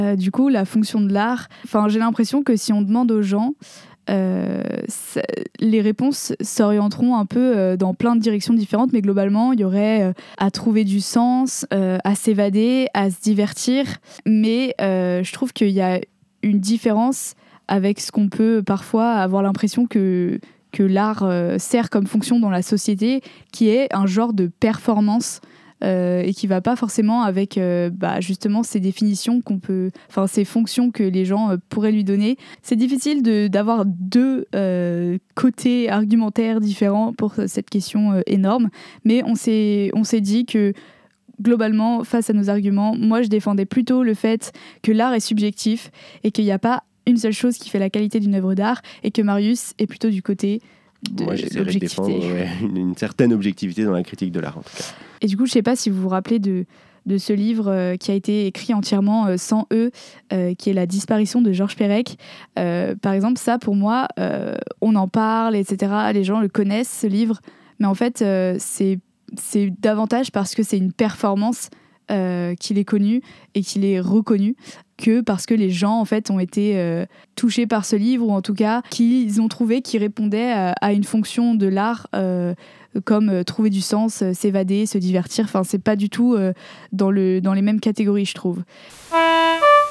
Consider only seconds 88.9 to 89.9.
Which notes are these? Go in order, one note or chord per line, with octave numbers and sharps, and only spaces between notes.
E4
D5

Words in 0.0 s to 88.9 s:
du coup, la fonction de l'art, j'ai l'impression que si on demande aux gens, euh, les réponses s'orienteront un peu euh, dans plein de directions différentes, mais globalement, il y aurait euh, à trouver du sens, à s'évader, à se divertir. Mais je trouve qu'il y a une différence avec ce qu'on peut parfois avoir l'impression que que l'art sert comme fonction dans la société, qui est un genre de performance euh, et qui va pas forcément avec euh, bah, justement ces définitions qu'on peut, enfin ces fonctions que les gens euh, pourraient lui donner. C'est difficile d'avoir deux côtés argumentaires différents pour cette question énorme, mais on s'est dit que globalement, face à nos arguments, moi je défendais plutôt le fait que l'art est subjectif et qu'il n'y a pas une seule chose qui fait la qualité d'une œuvre d'art et que Marius est plutôt du côté de Moi, j'essaierai de défendre ouais, une, une certaine objectivité dans la critique de l'art, en tout cas. Et du coup, je sais pas si vous vous rappelez de, de ce livre euh, qui a été écrit entièrement euh, sans eux, euh, qui est La disparition de Georges Perec. Euh, par exemple, ça, pour moi, euh, on en parle, etc. Les gens le connaissent, ce livre. Mais en fait, c'est c'est davantage parce que c'est une performance euh, qu'il est connu et qu'il est reconnu que parce que les gens en fait ont été euh, touchés par ce livre ou en tout cas qu'ils ont trouvé qui répondait à, à une fonction de l'art euh, comme euh, trouver du sens, euh, s'évader, se divertir. Enfin, c'est pas du tout euh, dans, le, dans les mêmes catégories, je trouve.